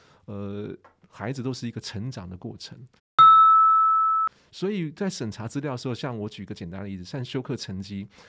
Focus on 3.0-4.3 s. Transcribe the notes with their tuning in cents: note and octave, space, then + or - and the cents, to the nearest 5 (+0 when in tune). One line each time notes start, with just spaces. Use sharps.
E6 -15